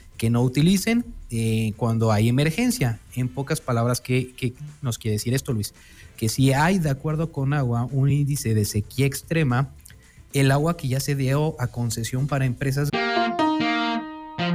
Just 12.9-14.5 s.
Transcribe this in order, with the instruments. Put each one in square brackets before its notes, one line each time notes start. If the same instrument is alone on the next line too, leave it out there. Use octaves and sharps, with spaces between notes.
[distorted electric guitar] A#3 [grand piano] G4
[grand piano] F4
D#4
[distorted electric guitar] A#3
F3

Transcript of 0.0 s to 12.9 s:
que no utilicen eh, cuando hay emergencia. En pocas palabras, ¿qué, nos quiere decir esto, Luis? Que si hay, de acuerdo con agua, un índice de sequía extrema, el agua que ya se dio a concesión para empresas